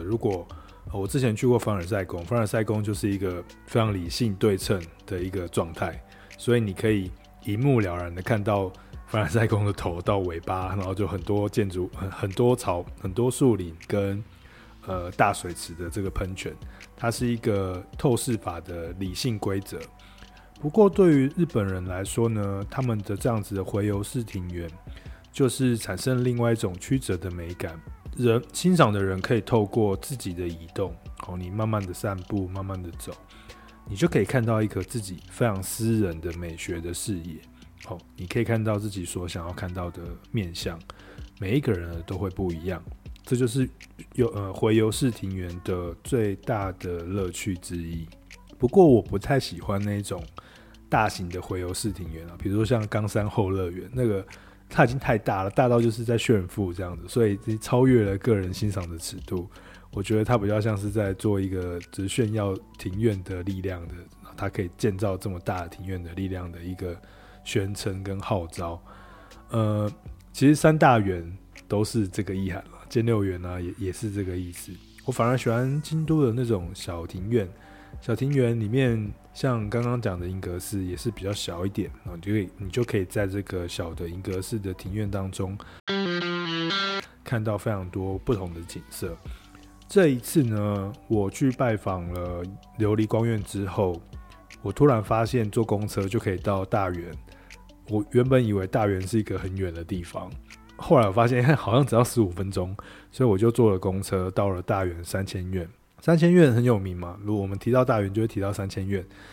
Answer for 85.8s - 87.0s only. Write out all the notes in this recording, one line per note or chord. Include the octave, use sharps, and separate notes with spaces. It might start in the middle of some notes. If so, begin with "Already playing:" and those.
G3
F3
F3
E3
G3